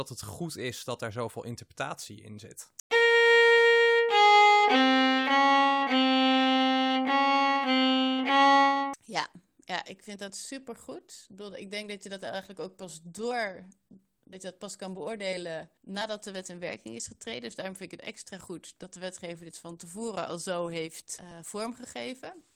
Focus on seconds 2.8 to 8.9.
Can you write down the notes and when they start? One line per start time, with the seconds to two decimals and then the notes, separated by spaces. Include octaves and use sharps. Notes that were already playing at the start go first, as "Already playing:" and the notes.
2.91 A#4
4.10 G#4
4.70 C4
5.28 C#4
5.88 C4
7.07 C#4
7.66 C4
8.25 C#4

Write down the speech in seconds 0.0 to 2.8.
dat het goed is dat daar zoveel interpretatie in zit?